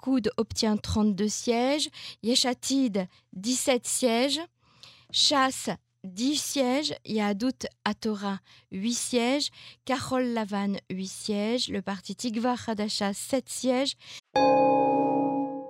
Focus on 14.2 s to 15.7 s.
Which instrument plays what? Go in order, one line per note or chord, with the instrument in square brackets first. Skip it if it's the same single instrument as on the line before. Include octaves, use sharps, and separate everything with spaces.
[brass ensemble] C2 D#3 [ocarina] C#4 [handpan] C5 [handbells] G#5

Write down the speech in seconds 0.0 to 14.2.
obtient 32 sièges, Yeshatid 17 sièges, Chasse 10 sièges, Yadout Atora 8 sièges, Karol Lavan 8 sièges, le parti Tigva Hadasha 7 sièges,